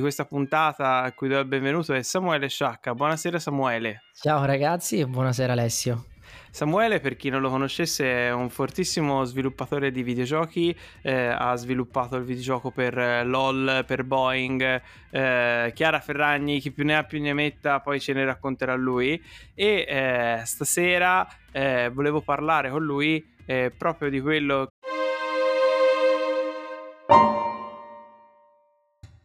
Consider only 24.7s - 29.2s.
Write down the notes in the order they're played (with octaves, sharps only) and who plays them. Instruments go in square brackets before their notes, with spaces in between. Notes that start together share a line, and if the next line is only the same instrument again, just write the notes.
[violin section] D#4 C5
[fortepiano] D5 A#5 C6